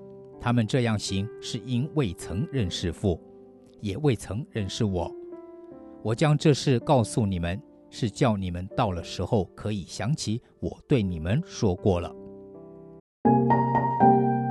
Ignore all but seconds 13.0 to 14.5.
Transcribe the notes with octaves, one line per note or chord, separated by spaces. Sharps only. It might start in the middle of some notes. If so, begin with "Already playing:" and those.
C3 G3 A#3 G#5
A#5
A#5
C3 G3 A#3 G5